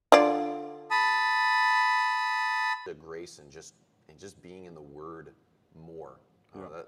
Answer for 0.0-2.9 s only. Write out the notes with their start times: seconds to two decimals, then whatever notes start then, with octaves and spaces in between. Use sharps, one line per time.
0.12 D3 F4 D5
0.91 A5 B5 D#6